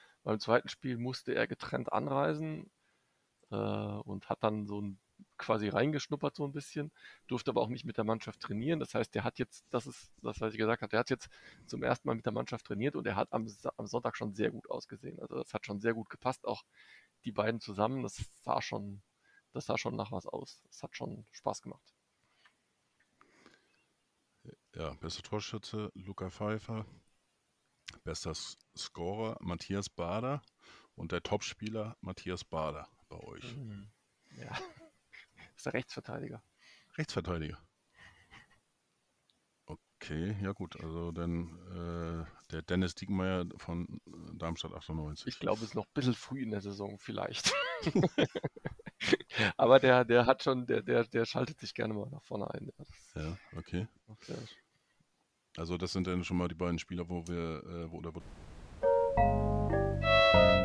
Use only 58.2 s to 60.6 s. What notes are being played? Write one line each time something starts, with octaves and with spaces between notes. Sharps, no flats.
A#4 C#5
G1 G#3 F5 A#5
E4 G4 D5
C#5 E5
E1 F#2 C5 D#5 A#5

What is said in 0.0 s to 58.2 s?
Beim zweiten Spiel musste er getrennt anreisen äh, und hat dann so ein quasi reingeschnuppert so ein bisschen, durfte aber auch nicht mit der Mannschaft trainieren. Das heißt, der hat jetzt, das ist das, was ich gesagt habe, der hat jetzt zum ersten Mal mit der Mannschaft trainiert und er hat am, am Sonntag schon sehr gut ausgesehen. Also das hat schon sehr gut gepasst, auch die beiden zusammen. Das sah schon, das sah schon nach was aus. Das hat schon Spaß gemacht. Ja, bester Torschütze Luca Pfeiffer, bester Scorer Matthias Bader und der Topspieler Matthias Bader bei euch. Mhm. Ja ist der Rechtsverteidiger. Rechtsverteidiger. Okay, ja gut, also dann äh, der Dennis Diekmeyer von Darmstadt 98. Ich glaube, es ist noch ein bisschen früh in der Saison vielleicht. Aber der, der hat schon, der, der, der schaltet sich gerne mal nach vorne ein. Ja, ja okay. Also das sind dann schon mal die beiden Spieler, wo wir, äh, wo, oder wo